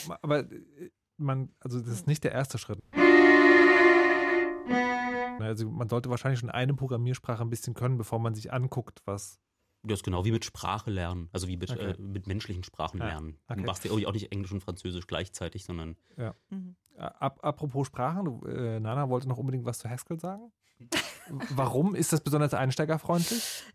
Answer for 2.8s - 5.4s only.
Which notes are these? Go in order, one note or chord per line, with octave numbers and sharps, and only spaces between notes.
D4 F4 F#4 D#5
B3